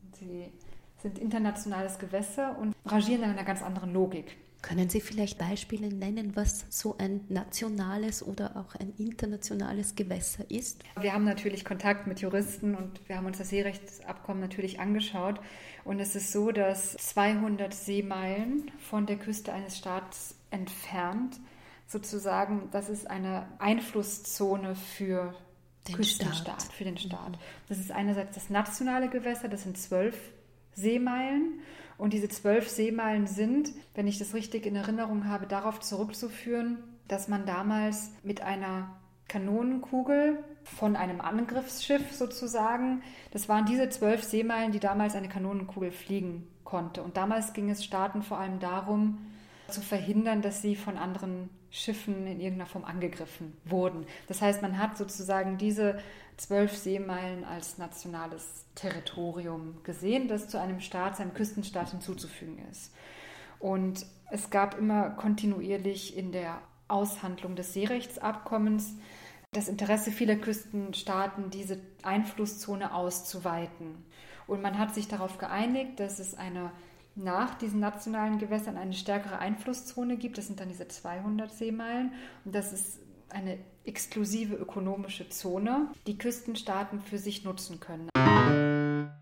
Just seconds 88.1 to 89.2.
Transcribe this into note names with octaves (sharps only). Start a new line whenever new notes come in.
C3
G#2
B2
D3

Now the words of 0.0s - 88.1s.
Sie sind internationales Gewässer und rangieren in einer ganz anderen Logik. Können Sie vielleicht Beispiele nennen, was so ein nationales oder auch ein internationales Gewässer ist? Wir haben natürlich Kontakt mit Juristen und wir haben uns das Seerechtsabkommen natürlich angeschaut. Und es ist so, dass 200 Seemeilen von der Küste eines Staats entfernt sozusagen, das ist eine Einflusszone für den Küstenstaat, Staat. für den Staat. Das ist einerseits das nationale Gewässer, das sind zwölf Seemeilen. Und diese zwölf Seemeilen sind, wenn ich das richtig in Erinnerung habe, darauf zurückzuführen, dass man damals mit einer Kanonenkugel von einem Angriffsschiff sozusagen, das waren diese zwölf Seemeilen, die damals eine Kanonenkugel fliegen konnte. Und damals ging es Staaten vor allem darum, zu verhindern, dass sie von anderen Schiffen in irgendeiner Form angegriffen wurden. Das heißt, man hat sozusagen diese zwölf Seemeilen als nationales Territorium gesehen, das zu einem Staat, seinem Küstenstaat hinzuzufügen ist. Und es gab immer kontinuierlich in der Aushandlung des Seerechtsabkommens das Interesse vieler Küstenstaaten, diese Einflusszone auszuweiten. Und man hat sich darauf geeinigt, dass es eine nach diesen nationalen Gewässern eine stärkere Einflusszone gibt. Das sind dann diese 200 Seemeilen. Und das ist eine exklusive ökonomische Zone, die Küstenstaaten für sich nutzen können.